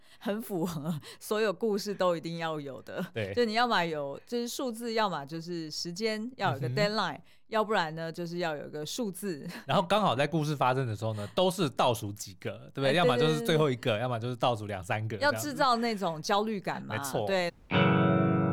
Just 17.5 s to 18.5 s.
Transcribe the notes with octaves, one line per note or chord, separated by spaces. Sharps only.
F#2 A2 C#3 E3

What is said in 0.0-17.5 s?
很符合所有故事都一定要有的，对，就你要么有就是数字，要么就是时间要有个 deadline。嗯要不然呢，就是要有一个数字，然后刚好在故事发生的时候呢，都是倒数几个，对不对？欸、对对对，要么就是最后一个，要么就是倒数两三个，要制造那种焦虑感嘛。没错，对。